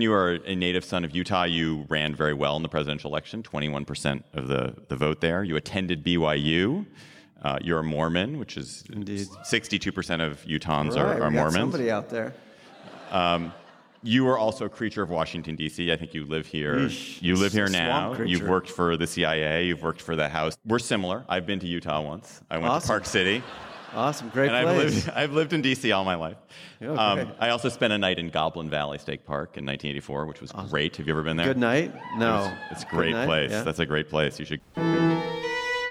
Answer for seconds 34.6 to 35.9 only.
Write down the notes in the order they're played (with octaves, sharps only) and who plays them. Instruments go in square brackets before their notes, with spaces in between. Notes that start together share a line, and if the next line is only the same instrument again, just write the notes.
[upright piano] E3 [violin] A4
[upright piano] E3
[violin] A#4
B4